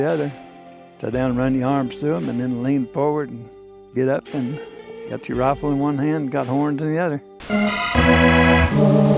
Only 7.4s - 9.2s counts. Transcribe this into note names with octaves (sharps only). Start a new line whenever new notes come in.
G#3 F5
F5 B5 D#6
E2 B3 C#5 E5 G#5 B5
D3 G3 G#3